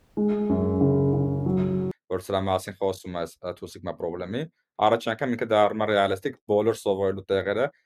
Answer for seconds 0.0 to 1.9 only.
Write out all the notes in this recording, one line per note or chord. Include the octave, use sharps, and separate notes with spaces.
G#3
F#2
C#3
C#3
F#3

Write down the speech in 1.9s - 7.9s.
որ սրա մասին խոսում է 2 sigma problem-ի առաջ անգամ ինքը դառնում է ռեալիստիկ բոլոր սովորելու տեղերը